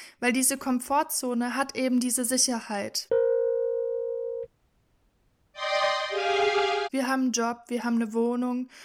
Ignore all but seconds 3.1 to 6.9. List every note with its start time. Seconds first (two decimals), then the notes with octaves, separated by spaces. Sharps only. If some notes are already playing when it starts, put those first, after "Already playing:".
3.11 A#4 C5
5.53 D5 D#5 G5 C6 D#6
6.09 G4 G#4 F5 G#5